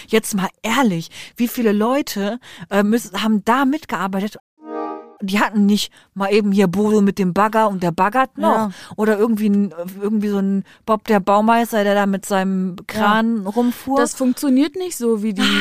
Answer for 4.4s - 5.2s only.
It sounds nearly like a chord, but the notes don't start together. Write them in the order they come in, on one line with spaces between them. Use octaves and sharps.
D#4 A#3 G#4 G4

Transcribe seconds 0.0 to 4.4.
Jetzt mal ehrlich, wie viele Leute äh, müssen, haben da mitgearbeitet?